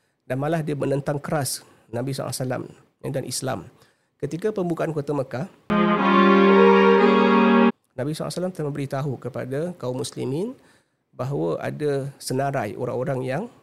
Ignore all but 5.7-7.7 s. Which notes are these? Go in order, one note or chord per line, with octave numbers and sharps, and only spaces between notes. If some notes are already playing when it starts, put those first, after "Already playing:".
Already playing: F3 G#3
G3 C#4 F4
A#4
G3 A#3 C#4 G#4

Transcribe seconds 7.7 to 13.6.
Nabi SAW telah memberitahu kepada kaum muslimin bahawa ada senarai orang-orang yang